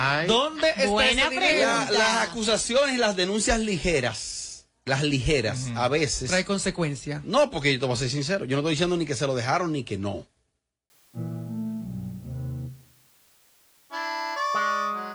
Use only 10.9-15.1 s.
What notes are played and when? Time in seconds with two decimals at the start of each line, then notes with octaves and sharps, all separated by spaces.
11.14 A#2 E3
11.47 A3
11.81 B1 G2
12.23 D#2 C3
13.92 D4 E4
14.36 D5 C#6
14.54 G#3
14.94 F#3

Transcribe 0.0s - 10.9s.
¿Dónde está Buena ese dinero? La- las acusaciones y las denuncias ligeras, las ligeras, a veces. Trae consecuencia. No, porque yo te voy a ser sincero, yo no estoy diciendo ni que se lo dejaron ni que no.